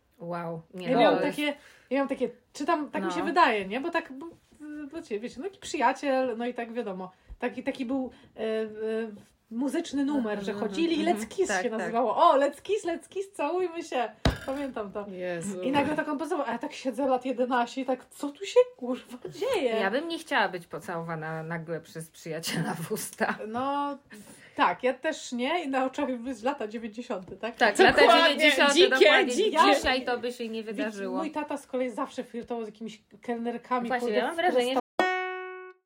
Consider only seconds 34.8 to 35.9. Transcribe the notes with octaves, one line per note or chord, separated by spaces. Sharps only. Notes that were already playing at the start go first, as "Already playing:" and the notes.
F#4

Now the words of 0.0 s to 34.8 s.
wow. Nie, Ja no, miałam to jest- takie, ja miałam takie, czy tam, tak mi No. się wydaje, nie? Bo tak, bo, wiecie, wiecie, no taki przyjaciel, no i tak wiadomo, taki, taki był e, e, muzyczny numer, że Mhm, chodzili i mhm, Let's Kiss tak, się tak. nazywało. O, Let's Kiss, Let's Kiss, całujmy się. Pamiętam to. Jezu. I nagle tak on pocałował, a ja tak siedzę lat 11 i tak, co tu się kurwa dzieje? Ja bym nie chciała być pocałowana nagle przez przyjaciela w usta. No, tak, ja też nie i na oczach być lata 90, tak? Tak, lata Dokładnie, 90. dzikie, dokładnie. dzikie. Dzisiaj to by się nie wydarzyło. Mój tata z kolei zawsze flirtował z jakimiś kelnerkami Właśnie, ja mam w wrażenie, że